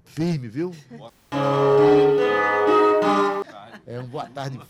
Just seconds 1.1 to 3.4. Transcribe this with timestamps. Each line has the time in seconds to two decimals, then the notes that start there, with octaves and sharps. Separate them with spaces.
1.32 G#2 C#3
1.77 D3
2.18 G#2 B3
2.67 D#4 F#4
3.02 G3 D4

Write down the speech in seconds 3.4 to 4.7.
tarde. É um boa tarde